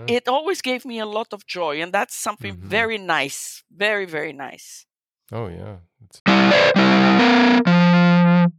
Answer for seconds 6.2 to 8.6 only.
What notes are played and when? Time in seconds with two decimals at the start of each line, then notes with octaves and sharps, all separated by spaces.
6.28 G3 E4
6.51 B4 C5 D5
6.76 G3 E4
7.18 B3 A#4
7.67 F3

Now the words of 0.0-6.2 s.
it always gave me a lot of joy, and that's something mm-hmm. very nice, very very nice. Oh yeah, it's